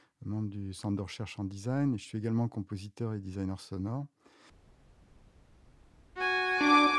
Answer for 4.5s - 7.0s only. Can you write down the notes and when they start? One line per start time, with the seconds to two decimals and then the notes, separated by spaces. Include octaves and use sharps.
6.16 F#4 G#5
6.61 D4 D6